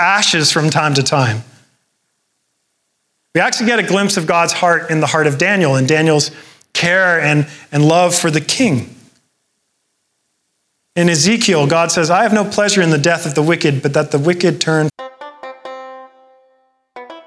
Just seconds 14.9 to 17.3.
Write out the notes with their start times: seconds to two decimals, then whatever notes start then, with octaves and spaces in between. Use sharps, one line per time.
14.99 C4
15.21 D4
15.43 C4
15.65 C4
16.96 B3
17.10 E4